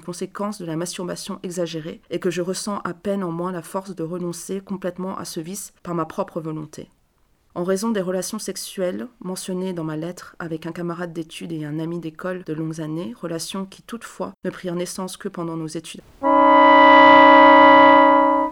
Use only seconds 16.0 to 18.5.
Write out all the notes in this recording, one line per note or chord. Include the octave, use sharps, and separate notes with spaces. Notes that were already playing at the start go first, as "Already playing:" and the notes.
C#4 D#4 B5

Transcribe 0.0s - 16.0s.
conséquence de la masturbation exagérée et que je ressens à peine en moi la force de renoncer complètement à ce vice par ma propre volonté. En raison des relations sexuelles mentionnées dans ma lettre avec un camarade d'études et un ami d'école de longues années, relations qui toutefois ne prirent naissance que pendant nos études